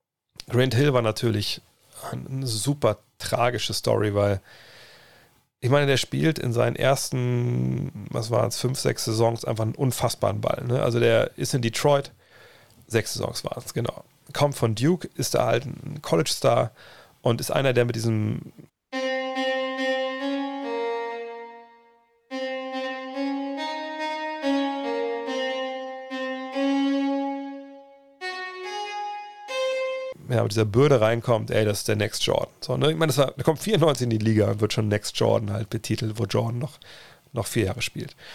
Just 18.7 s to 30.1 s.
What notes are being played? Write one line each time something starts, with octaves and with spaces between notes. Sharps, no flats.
C4
C4
C4
C#4
A#3
C4
C4
C#4
D#4
D#4
C#4
A#3
C4
C4
C#4
F#4
G#4
C5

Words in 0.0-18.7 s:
Grant Hill war natürlich eine super tragische Story, weil ich meine, der spielt in seinen ersten, was waren es, fünf, sechs Saisons einfach einen unfassbaren Ball. Ne? Also der ist in Detroit, sechs Saisons waren es, genau. Kommt von Duke, ist da halt ein College-Star und ist einer, der mit diesem,